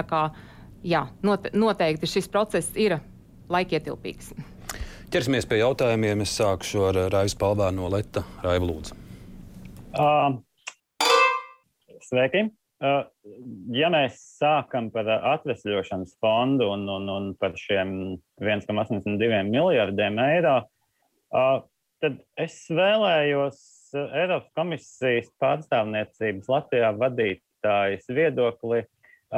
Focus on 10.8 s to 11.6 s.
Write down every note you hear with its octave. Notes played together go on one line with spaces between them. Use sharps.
B4 C5 D6